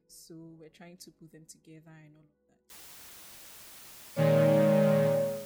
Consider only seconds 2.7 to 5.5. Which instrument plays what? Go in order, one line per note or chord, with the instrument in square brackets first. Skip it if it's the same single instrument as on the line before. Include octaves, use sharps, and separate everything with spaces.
[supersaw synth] A#2 D#3 G#3 [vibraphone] C#5 D5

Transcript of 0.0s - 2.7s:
So we're trying to put them together and all of that.